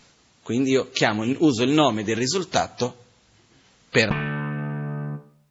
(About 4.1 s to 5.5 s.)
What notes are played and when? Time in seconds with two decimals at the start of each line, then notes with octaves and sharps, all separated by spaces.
4.11 D3 A3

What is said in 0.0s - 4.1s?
Quindi io chiamo, uso il nome del risultato per